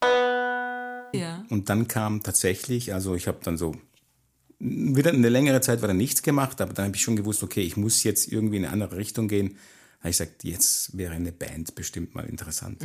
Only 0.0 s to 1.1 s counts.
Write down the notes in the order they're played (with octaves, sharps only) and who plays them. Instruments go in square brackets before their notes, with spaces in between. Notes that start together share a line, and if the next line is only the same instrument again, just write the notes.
[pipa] B3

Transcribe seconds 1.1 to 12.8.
Ja. Und dann kam tatsächlich, also ich habe dann so wieder eine längere Zeit weiter nichts gemacht, aber dann habe ich schon gewusst, okay, ich muss jetzt irgendwie in eine andere Richtung gehen. Habe ich gesagt, jetzt wäre eine Band bestimmt mal interessant.